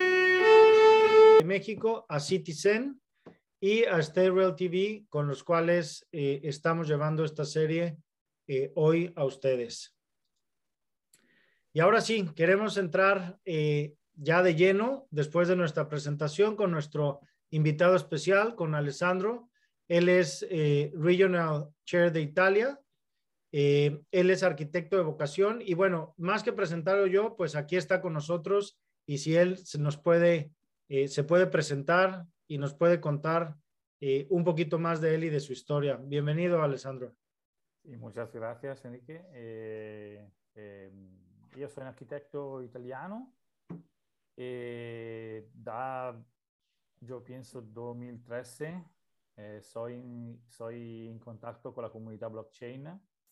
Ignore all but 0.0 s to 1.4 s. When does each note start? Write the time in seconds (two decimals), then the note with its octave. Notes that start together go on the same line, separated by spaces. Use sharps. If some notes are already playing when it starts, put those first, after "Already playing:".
Already playing: F#4
0.43 A4
0.72 A4
1.04 A4